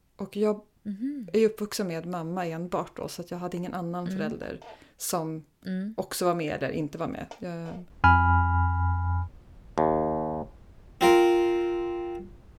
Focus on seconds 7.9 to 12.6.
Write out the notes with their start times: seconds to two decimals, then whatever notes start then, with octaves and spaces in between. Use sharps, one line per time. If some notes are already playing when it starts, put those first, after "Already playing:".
8.04 F2 G#5 B5 F6
9.78 D#2
11.01 C4 F4 A#4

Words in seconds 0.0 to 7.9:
Och jag Mhm. är uppvuxen med mamma enbart då så att jag hade ingen annan förälder som Mm. också var med eller inte var med. Jag,